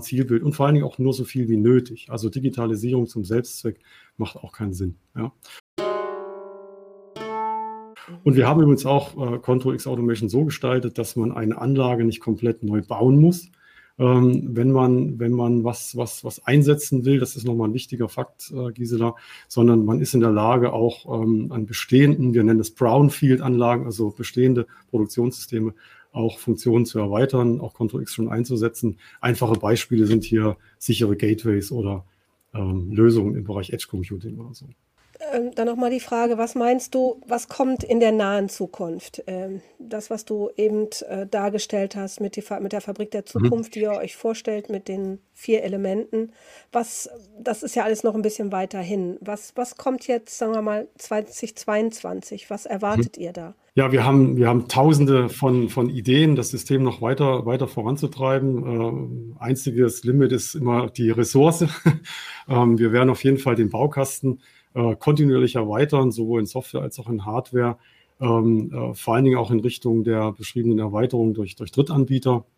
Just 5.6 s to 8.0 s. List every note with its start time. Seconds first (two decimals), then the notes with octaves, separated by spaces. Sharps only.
5.78 G3 G#3 F#4
7.16 A3 A4